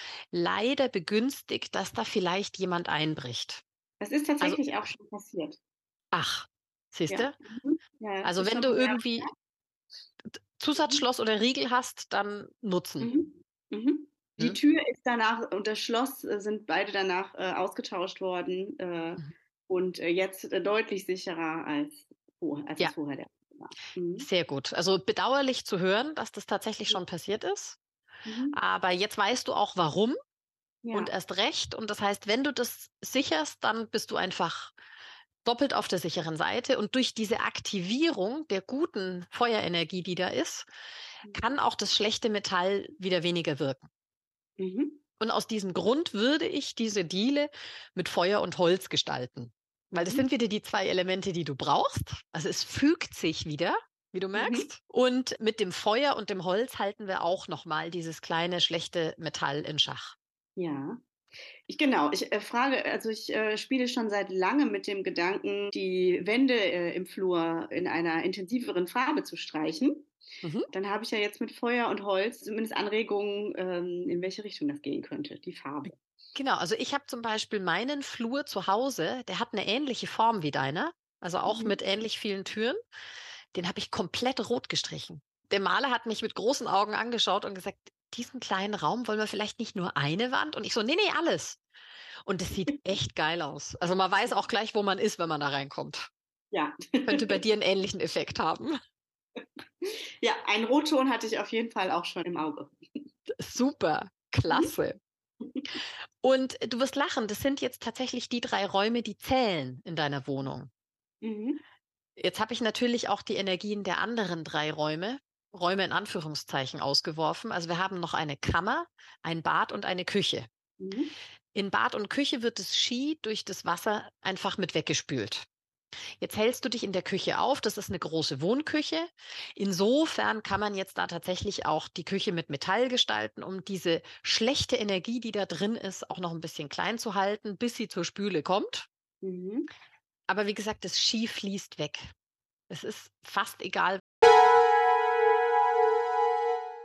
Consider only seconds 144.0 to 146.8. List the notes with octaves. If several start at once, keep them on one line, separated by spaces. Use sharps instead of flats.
A4 A#4 F#5 G#5 B5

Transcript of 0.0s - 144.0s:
leider begünstigt, dass da vielleicht jemand einbricht. Das ist tatsächlich also, auch schon passiert. Ach, siehst du? Ja. Mhm. Ja, also wenn du irgendwie. Zusatzschloss oder Riegel hast, dann nutzen. Mhm. Mhm. Die hm? Tür ist danach und das Schloss äh, sind beide danach äh, ausgetauscht worden äh, mhm. und äh, jetzt äh, deutlich sicherer als, oh, als ja. vorher der war. Mhm. Sehr gut. Also bedauerlich zu hören, dass das tatsächlich schon passiert ist. Mhm. Aber jetzt weißt du auch warum ja. und erst recht. Und das heißt, wenn du das sicherst, dann bist du einfach doppelt auf der sicheren Seite. Und durch diese Aktivierung der guten Feuerenergie, die da ist, mhm. kann auch das schlechte Metall wieder weniger wirken. Mhm. Und aus diesem Grund würde ich diese Diele mit Feuer und Holz gestalten. Weil das mhm. sind wieder die zwei Elemente, die du brauchst. Also es fügt sich wieder, wie du mhm. merkst. Mhm. Und mit dem Feuer und dem Holz halten wir auch nochmal dieses kleine, schlechte Metall in Schach. Ja. Ich genau, ich äh, frage, also ich äh, spiele schon seit langem mit dem Gedanken, die Wände äh, im Flur in einer intensiveren Farbe zu streichen. Mhm. Dann habe ich ja jetzt mit Feuer und Holz zumindest Anregungen, ähm, in welche Richtung das gehen könnte, die Farbe. Genau, also ich habe zum Beispiel meinen Flur zu Hause, der hat eine ähnliche Form wie deiner, also auch mhm. mit ähnlich vielen Türen. Den habe ich komplett rot gestrichen. Der Maler hat mich mit großen Augen angeschaut und gesagt, diesen kleinen Raum wollen wir vielleicht nicht nur eine Wand? Und ich so, nee, nee, alles. Und es sieht echt geil aus. Also man weiß auch gleich, wo man ist, wenn man da reinkommt. Ja. Könnte bei dir einen ähnlichen Effekt haben. Ja, einen Rotton hatte ich auf jeden Fall auch schon im Auge. Super, klasse. Und du wirst lachen, das sind jetzt tatsächlich die drei Räume, die zählen in deiner Wohnung. Mhm. Jetzt habe ich natürlich auch die Energien der anderen drei Räume, Räume in Anführungszeichen ausgeworfen. Also wir haben noch eine Kammer, ein Bad und eine Küche. Mhm. In Bad und Küche wird das Ski durch das Wasser einfach mit weggespült. Jetzt hältst du dich in der Küche auf. Das ist eine große Wohnküche. Insofern kann man jetzt da tatsächlich auch die Küche mit Metall gestalten, um diese schlechte Energie, die da drin ist, auch noch ein bisschen klein zu halten, bis sie zur Spüle kommt. Mhm. Aber wie gesagt, das Ski fließt weg. Es ist fast egal,